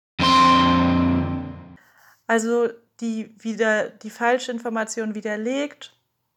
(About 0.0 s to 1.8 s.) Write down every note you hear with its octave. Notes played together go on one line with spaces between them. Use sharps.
F2 D3 C4 C6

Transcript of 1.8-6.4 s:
also die wieder die falsche widerlegt